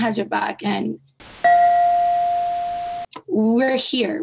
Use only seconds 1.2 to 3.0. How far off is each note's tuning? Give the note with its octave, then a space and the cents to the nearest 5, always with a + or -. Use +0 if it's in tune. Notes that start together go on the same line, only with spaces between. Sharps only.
F5 +5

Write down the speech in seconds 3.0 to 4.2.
we're here.